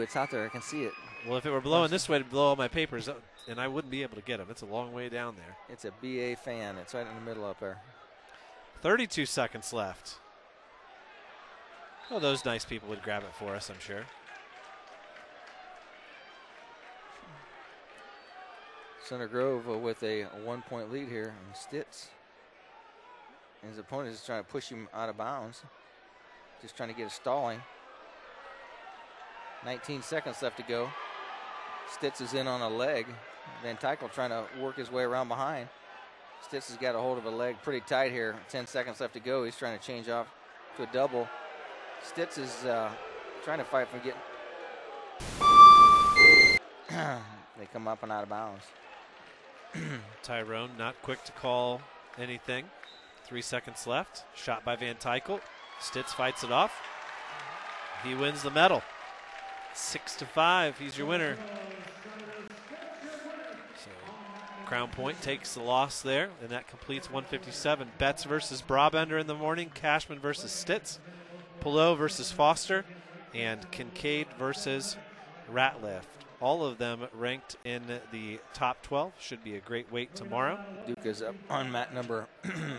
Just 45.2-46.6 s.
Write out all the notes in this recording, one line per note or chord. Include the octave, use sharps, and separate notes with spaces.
D6
C7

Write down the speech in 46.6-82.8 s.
they come up and out of bounds. Tyrone not quick to call anything. Three seconds left. Shot by Van Tykel. Stitz fights it off. He wins the medal. Six to five. He's your winner. So Crown Point takes the loss there, and that completes 157. Betts versus Brabender in the morning. Cashman versus Stitz. Pillow versus Foster. And Kincaid versus Ratliff. All of them ranked in the top 12. Should be a great weight tomorrow. Duke is up on mat number